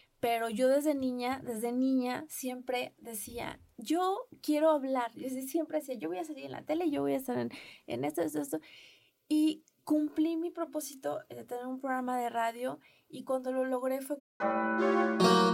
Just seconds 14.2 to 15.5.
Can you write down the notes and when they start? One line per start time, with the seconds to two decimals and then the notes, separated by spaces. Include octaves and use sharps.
14.40 A2 G3 B4
14.77 F4 G4 C#5
15.20 F#3 A#3 G6